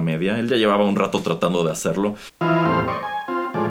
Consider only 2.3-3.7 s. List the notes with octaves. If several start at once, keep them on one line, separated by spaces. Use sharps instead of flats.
E3 F3 E4 D#5 F5
E2 A2 G3 C4 C5 F5
C5 D5 D#5 C#6
G#5
C4 F4
A2 F3 G#3 D5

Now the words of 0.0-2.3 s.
Media. Él ya llevaba un rato tratando de hacerlo.